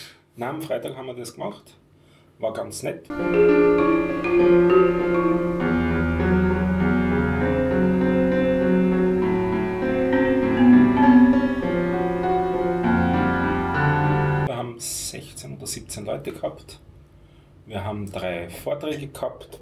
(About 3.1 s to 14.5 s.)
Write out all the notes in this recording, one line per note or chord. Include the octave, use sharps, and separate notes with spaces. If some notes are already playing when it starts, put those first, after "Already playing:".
Already playing: D4 F4
F3
G#4
D4
C#4 E4
C#4
F4
F3
F3 F#4
F3
E4
F3
E2
E2
F#3
F#3
E2
C#3
C4 D4
F#3
C4
C4
F#3
F#3
A2
A2
C4
C4 C#4
A2
B3
G3
C4
B3 C#4
C#4
F3
F#4
F#4
F3
F2 A#3
G3
G3
D3
G3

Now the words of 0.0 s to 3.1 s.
Na, am Freitag haben wir das gemacht. War ganz nett.